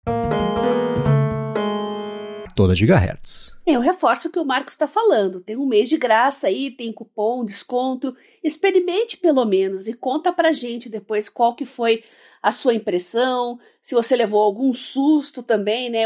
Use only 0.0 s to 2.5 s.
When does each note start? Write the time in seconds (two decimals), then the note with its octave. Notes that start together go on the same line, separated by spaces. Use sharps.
0.07 A2 A#3
0.23 D#3
0.31 G#3
0.39 F3
0.56 E3 A#3
0.63 B3
0.71 A#3
0.96 C3
1.05 C#3 A3
1.31 C#3
1.55 G#3